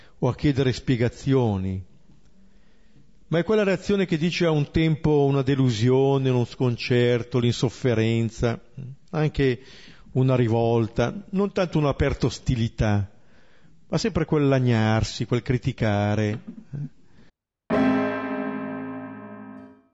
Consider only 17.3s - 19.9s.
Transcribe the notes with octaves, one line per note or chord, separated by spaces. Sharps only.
A1 G#3 C4 E5